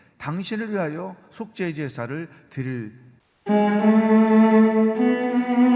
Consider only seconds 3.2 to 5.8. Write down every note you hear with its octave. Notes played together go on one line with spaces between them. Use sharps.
G#3
A3
B3
B3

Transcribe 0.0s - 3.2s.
당신을 위하여 속죄 제사를 드릴